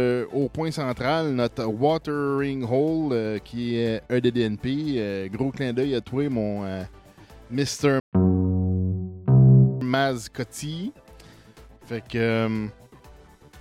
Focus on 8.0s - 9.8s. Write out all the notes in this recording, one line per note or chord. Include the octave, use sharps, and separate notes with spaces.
F#2
C2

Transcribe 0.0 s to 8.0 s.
au point central notre watering hole qui est EDDNP. Gros clin d'œil à toi, mon Mr.